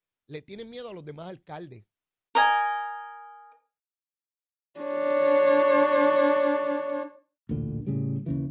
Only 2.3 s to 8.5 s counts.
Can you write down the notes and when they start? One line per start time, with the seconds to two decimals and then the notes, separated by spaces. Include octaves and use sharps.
2.35 A#4 D#5 G#5
4.80 D4 C#5
7.49 A1 D2 A#2 D3
7.87 A2 C#3 G3
8.26 D#2 C#3 E3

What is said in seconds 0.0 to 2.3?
Le tienen miedo a los demás alcaldes.